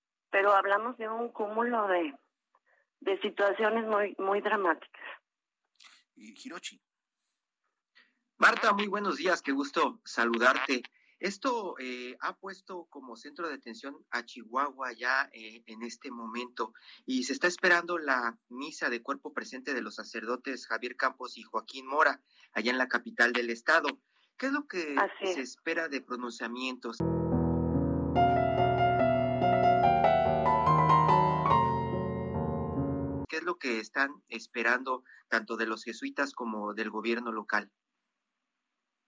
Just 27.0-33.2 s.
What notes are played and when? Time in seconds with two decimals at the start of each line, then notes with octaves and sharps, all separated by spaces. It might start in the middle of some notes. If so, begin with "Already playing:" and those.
Already playing: E1 E3
27.32 E2
27.74 C#3
28.15 B1 F5
28.36 E5
28.58 B1 F5
28.78 F5
28.99 B2 E5
29.41 F#3 F5
29.53 E5
29.63 F5
29.83 D#2 F5 G5
30.04 E5 F#5
30.25 D#2
30.46 A5 B5
30.66 D#3 C6
30.78 B5
30.89 A#5 C6
31.08 F#3 A5 B5
31.46 C#6
31.50 F1 A#5 C6
31.92 F#3
32.34 D#2
32.76 C#3